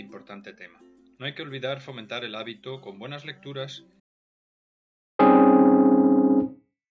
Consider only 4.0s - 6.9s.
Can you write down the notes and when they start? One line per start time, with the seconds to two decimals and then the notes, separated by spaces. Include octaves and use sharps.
5.19 G3 C4 C#4 D#4 G#4 C5